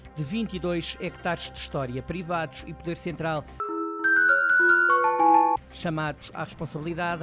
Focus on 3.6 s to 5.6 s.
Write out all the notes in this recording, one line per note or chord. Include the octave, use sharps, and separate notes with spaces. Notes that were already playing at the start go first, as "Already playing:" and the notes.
Already playing: G#4 E6
E4
E4 G6
F#6
C#5 F6
F#6
F4
F6
B4 C#6
A5
E4 G#5
A5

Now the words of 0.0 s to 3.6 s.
de 22 hectares de história, privados e poder central